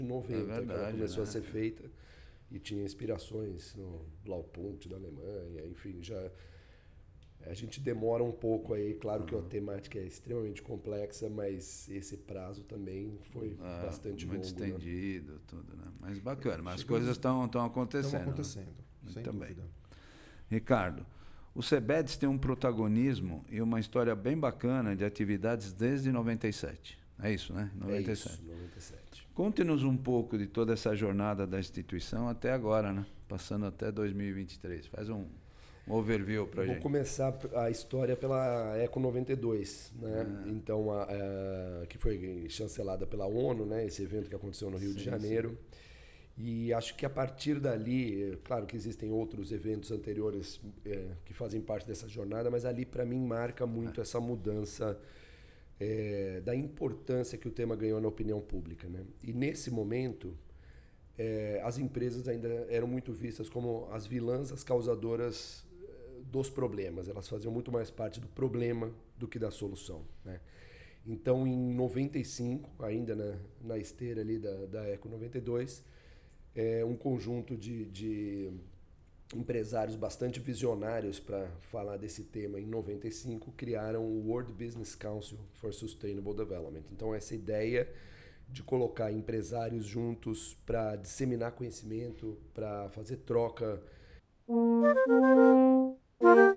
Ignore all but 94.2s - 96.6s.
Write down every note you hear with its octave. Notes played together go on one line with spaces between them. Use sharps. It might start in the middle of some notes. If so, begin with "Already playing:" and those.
A#3
D5
C5
C4 A#4
C5
A#4
A#3 F4
G4